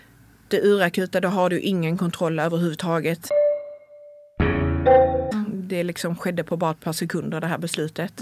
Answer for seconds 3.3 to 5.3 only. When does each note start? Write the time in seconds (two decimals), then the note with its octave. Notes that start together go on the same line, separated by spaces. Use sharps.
3.31 D5
4.40 E2 C#3
4.86 B4 C5 G5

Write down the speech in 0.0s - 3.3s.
det urakuta, då har du ingen kontroll överhuvudtaget.